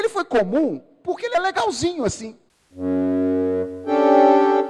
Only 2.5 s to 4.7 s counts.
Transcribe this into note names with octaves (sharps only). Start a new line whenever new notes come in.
F#2
C#4 D4 G4 A4 G5